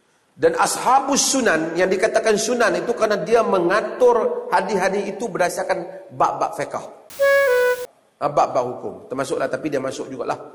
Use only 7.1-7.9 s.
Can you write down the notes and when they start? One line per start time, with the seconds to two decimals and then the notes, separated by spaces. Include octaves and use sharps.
7.20 C#5
7.47 B4